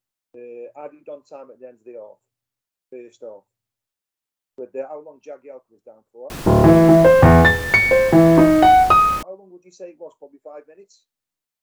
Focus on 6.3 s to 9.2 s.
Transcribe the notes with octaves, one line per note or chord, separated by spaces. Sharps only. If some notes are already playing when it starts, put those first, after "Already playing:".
D1
E3
E3
C5
E2
A6
C#7
C5
E3
D#4
F#5
D#6